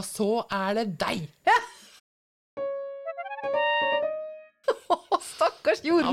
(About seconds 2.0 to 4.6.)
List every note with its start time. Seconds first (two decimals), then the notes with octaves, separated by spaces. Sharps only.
2.57 C#5
3.05 E5
3.17 F5
3.24 G5
3.29 G#5
3.37 A5
3.42 C#5 G#5
3.53 D5 A#5
3.81 C#5
3.92 D5
4.02 D#5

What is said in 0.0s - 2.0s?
og så er det deg'.